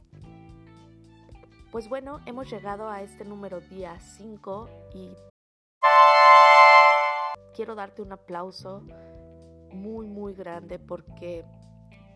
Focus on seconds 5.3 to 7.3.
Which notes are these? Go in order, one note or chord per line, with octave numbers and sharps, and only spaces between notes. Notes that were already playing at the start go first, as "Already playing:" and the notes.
D5 E5 F#5 A5 C6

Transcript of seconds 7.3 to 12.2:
quiero darte un aplauso muy, muy grande porque